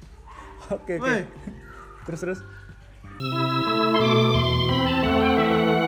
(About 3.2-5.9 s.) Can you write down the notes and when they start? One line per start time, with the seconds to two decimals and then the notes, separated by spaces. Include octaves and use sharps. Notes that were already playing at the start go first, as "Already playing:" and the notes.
Already playing: C3 E6
3.32 E4
3.67 A3
3.94 C6
4.00 B2 D6
4.28 D6
4.34 E2 C6
4.69 C4 B5
4.86 A5
5.03 A3 F#5
5.20 G5
5.29 F#5
5.37 E3 E5
5.46 F#5